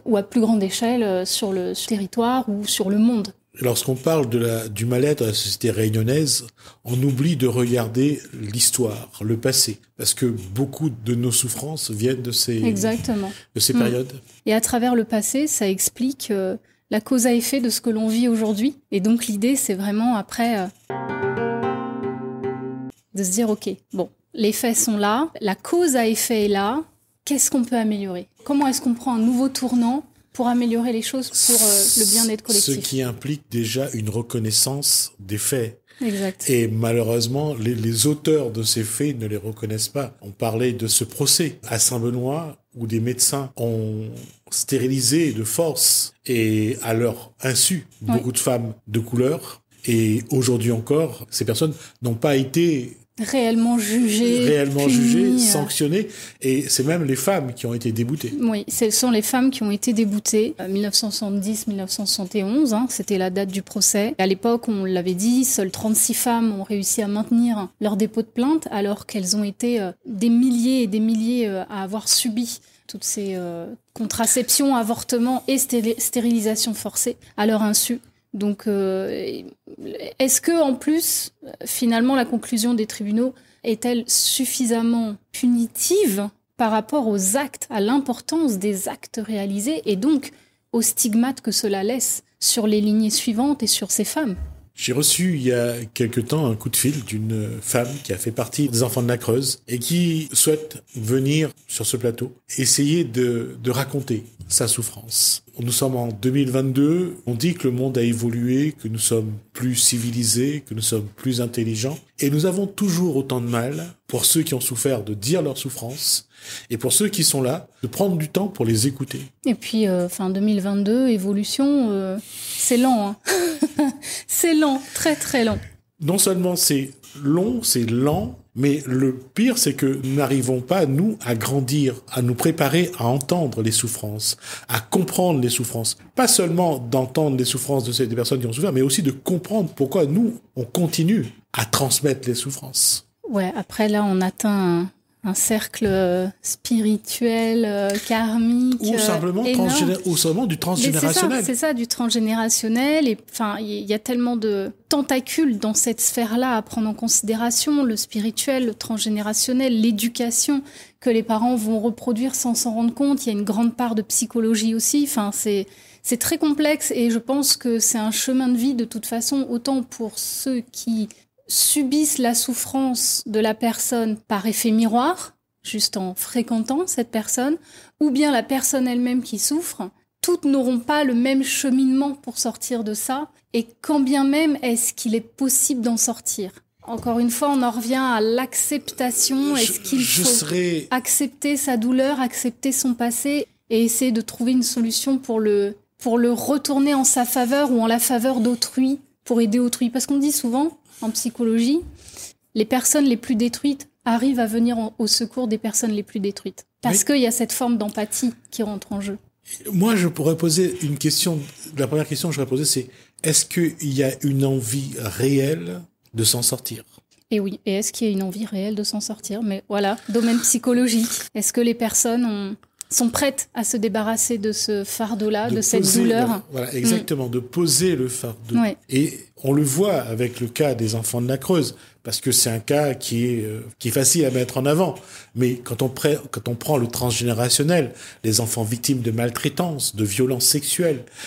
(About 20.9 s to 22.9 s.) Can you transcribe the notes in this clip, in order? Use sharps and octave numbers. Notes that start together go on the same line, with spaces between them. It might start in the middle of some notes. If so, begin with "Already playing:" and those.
Already playing: C3 G3 A#3
D4
C3
A#3
C3 C4
C3
C3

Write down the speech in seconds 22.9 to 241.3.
de se dire, OK, bon, les faits sont là, la cause à effet est là, qu'est-ce qu'on peut améliorer? Comment est-ce qu'on prend un nouveau tournant pour améliorer les choses pour euh, le bien-être Ce collectif qui implique déjà une reconnaissance des faits. Exact. Et malheureusement, les, les auteurs de ces faits ne les reconnaissent pas. On parlait de ce procès à Saint-Benoît où des médecins ont stérilisé de force et à leur insu beaucoup de femmes de couleur. Et aujourd'hui encore, ces personnes n'ont pas été Réellement jugé, réellement puni, jugées, euh, sanctionnées. Et c'est même les femmes qui ont été déboutées. Oui, ce sont les femmes qui ont été déboutées. euh, 1970-1971, hein, c'était la date du procès. À l'époque, on l'avait dit, seules 36 femmes ont réussi à maintenir leur dépôt de plainte, alors qu'elles ont été euh, des milliers et des milliers euh, à avoir subi toutes ces euh, contraceptions, avortements et stérilisations forcées à leur insu. Donc, euh, est-ce que en plus, finalement, la conclusion des tribunaux est-elle suffisamment punitive par rapport aux actes, à l'importance des actes réalisés et donc aux stigmates que cela laisse sur les lignées suivantes et sur ces femmes? J'ai reçu il y a quelque temps un coup de fil d'une femme qui a fait partie des enfants de la Creuse et qui souhaite venir sur ce plateau essayer de, de raconter sa souffrance. Nous sommes en 2022, on dit que le monde a évolué, que nous sommes plus civilisés, que nous sommes plus intelligents, et nous avons toujours autant de mal, pour ceux qui ont souffert, de dire leur souffrance, et pour ceux qui sont là, de prendre du temps pour les écouter. Et puis, euh, fin 2022, évolution, euh, c'est lent. Hein c'est lent, très très lent. Non seulement c'est long, c'est lent, mais le pire, c'est que nous n'arrivons pas, nous, à grandir, à nous préparer à entendre les souffrances, à comprendre les souffrances. Pas seulement d'entendre les souffrances de ces personnes qui ont souffert, mais aussi de comprendre pourquoi nous, on continue à transmettre les souffrances. Ouais, après là, on atteint un cercle euh, spirituel, euh, karmique. Ou simplement, ou seulement du transgénérationnel. C'est ça, du transgénérationnel. Et enfin, il y a tellement de tentacules dans cette sphère-là à prendre en considération, le spirituel, le transgénérationnel, l'éducation que les parents vont reproduire sans s'en rendre compte. Il y a une grande part de psychologie aussi. Enfin, c'est c'est très complexe et je pense que c'est un chemin de vie de toute façon, autant pour ceux qui subissent la souffrance de la personne par effet miroir, juste en fréquentant cette personne, ou bien la personne elle-même qui souffre, toutes n'auront pas le même cheminement pour sortir de ça, et quand bien même est-ce qu'il est possible d'en sortir? Encore une fois, on en revient à l'acceptation. Est-ce qu'il faut accepter sa douleur, accepter son passé et essayer de trouver une solution pour le, pour le retourner en sa faveur ou en la faveur d'autrui, pour aider autrui? Parce qu'on dit souvent, en psychologie, les personnes les plus détruites arrivent à venir au secours des personnes les plus détruites. Parce qu'il y a cette forme d'empathie qui rentre en jeu. Moi, je pourrais poser une question. La première question que je pourrais poser, c'est est-ce qu'il y a une envie réelle de s'en sortir? Et oui, et est-ce qu'il y a une envie réelle de s'en sortir? Mais voilà, domaine psychologique. Est-ce que les personnes ont, sont prêtes à se débarrasser de ce fardeau-là, de, cette douleur. Voilà, exactement, de poser le fardeau. Et on le voit avec le cas des enfants de la Creuse, parce que c'est un cas qui est euh, qui est facile à mettre en avant. Mais quand on, quand on prend le transgénérationnel, les enfants victimes de maltraitance, de violences sexuelles,